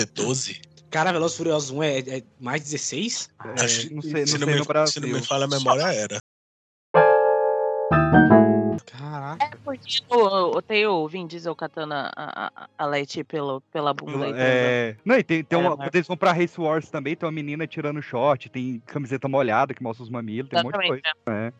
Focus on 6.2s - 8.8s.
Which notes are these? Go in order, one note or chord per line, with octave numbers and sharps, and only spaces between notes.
A4 C5 D5 F5 G#5 A5
D#2 E4 G5 D#6 E6 A6
D2 F#3 A#3 D#4 F#5 G6
A2 G#3 E4 F#4 G#4